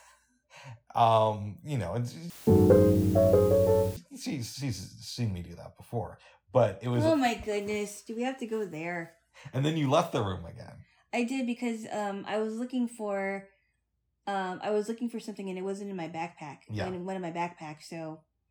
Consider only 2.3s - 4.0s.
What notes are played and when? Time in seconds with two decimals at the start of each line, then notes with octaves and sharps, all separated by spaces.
2.47 G#1 F#2 D#3 G#3 F#4 A4
2.70 G#4 C5
3.15 C#5 E5
3.33 G#4 C5
3.50 A4 C#5
3.67 A4 C#5